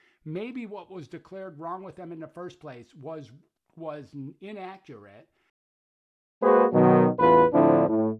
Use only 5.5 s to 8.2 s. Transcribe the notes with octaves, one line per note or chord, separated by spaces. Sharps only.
G#3 A#3 F#4 G#4 B4 C5
B2 D#3 F#3
A1 E2 F4 B4
A2 D3 F3 C4 D4 E4
A2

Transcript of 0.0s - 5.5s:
maybe what was declared wrong with them in the first place was was inaccurate